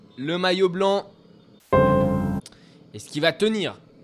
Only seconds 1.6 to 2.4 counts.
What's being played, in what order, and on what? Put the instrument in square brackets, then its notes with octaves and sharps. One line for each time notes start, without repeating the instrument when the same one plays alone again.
[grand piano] G1 F2 C#3 [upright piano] C5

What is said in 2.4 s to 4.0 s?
Est-ce qu'il va tenir